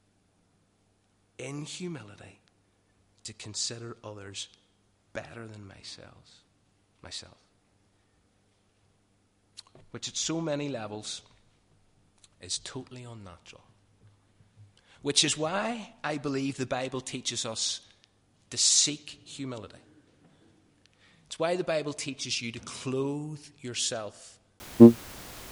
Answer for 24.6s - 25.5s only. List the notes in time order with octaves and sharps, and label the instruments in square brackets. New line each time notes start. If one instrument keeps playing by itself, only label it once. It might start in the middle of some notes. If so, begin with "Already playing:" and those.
[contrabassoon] A#2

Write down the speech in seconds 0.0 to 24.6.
In humility, to consider others better than myself. Myself. Which at so many levels is totally unnatural. Which is why I believe the Bible teaches us to seek humility. It's why the Bible teaches you to clothe yourself